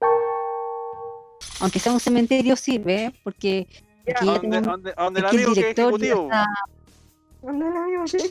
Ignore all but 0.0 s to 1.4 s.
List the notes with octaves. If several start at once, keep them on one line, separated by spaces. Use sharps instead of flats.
A#4 G5 A5 C#6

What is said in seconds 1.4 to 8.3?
aunque sea un cementerio sirve, ¿eh? porque aquí ya Donde, tenemos donde, donde el el amigo que es ejecutivo. está- No es amigo que es